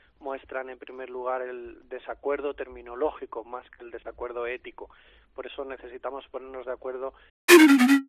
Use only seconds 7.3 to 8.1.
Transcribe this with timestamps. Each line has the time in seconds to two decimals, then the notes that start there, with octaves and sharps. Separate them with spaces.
7.49 F4
7.58 D#4
7.68 C#4
7.78 B3
7.88 C#4